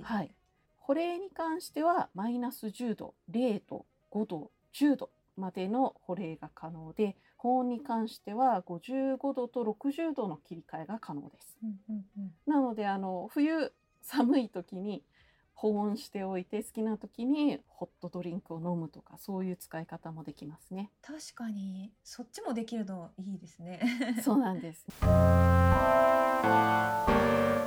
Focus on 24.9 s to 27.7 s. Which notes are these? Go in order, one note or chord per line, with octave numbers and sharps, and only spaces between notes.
F2 B2 C4 D#5
B3 D4 E4
A2 F3 A4 D5 F#5
G1 G#3 A#3 G4 C#5 D5 C#6 D6